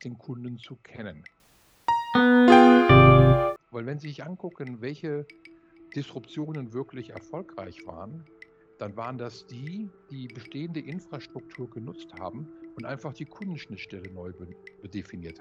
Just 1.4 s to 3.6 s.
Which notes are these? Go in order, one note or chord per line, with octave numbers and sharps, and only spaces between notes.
A#5
B3
F4 G#4 G5
G#1 C3 D5